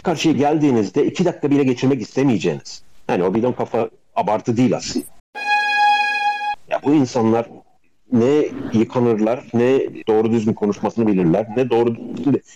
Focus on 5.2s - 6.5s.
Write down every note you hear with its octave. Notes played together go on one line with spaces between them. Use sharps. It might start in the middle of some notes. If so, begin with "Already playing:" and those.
G#5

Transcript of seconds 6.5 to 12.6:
Ya bu insanlar ne yıkanırlar ne doğru düzgün konuşmasını bilirler ne doğru şimdi